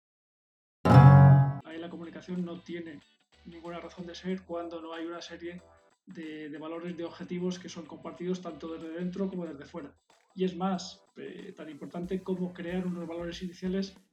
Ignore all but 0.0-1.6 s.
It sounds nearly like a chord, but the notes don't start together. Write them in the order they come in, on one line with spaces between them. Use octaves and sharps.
F#2 A#2 C#3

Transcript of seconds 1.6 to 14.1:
Ahí la comunicación no tiene ninguna razón de ser cuando no hay una serie de, valores, de objetivos que son compartidos tanto desde dentro como desde fuera. Y es más, eh, tan importante como crear unos valores iniciales